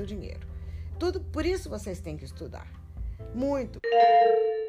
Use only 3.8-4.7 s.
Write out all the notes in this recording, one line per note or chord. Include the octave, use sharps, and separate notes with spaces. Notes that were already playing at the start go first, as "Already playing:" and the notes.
A#4
F5
A4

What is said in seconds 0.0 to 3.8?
dinheiro. Tudo por isso vocês têm que estudar. Muito,